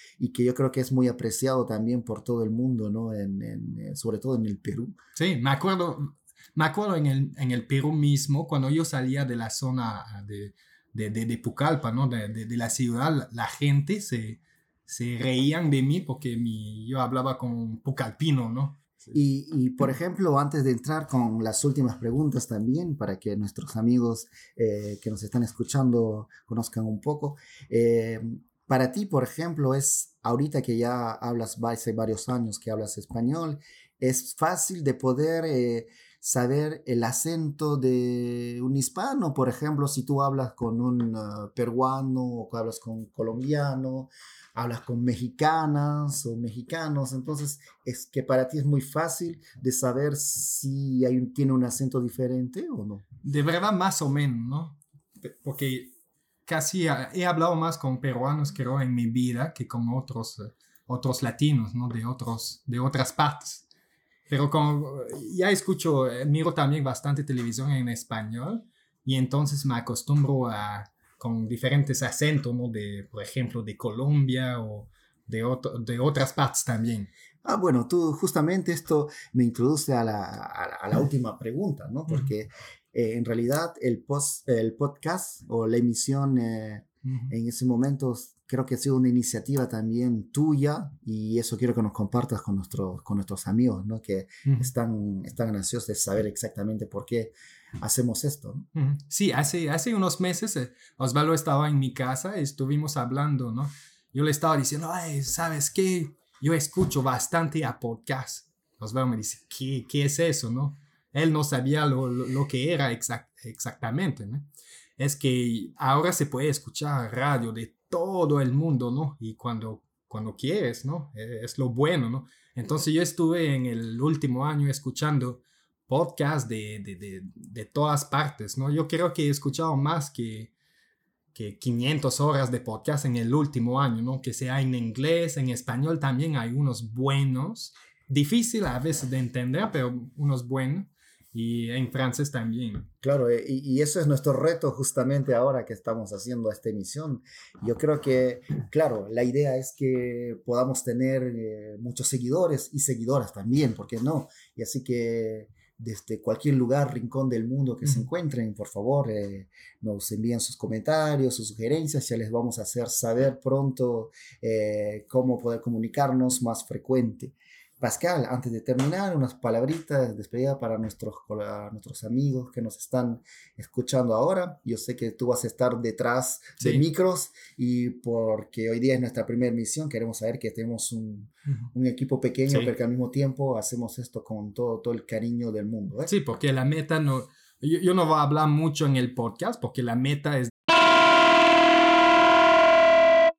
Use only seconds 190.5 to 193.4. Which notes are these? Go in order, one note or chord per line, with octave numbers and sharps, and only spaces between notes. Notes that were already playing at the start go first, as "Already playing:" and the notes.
E4 F4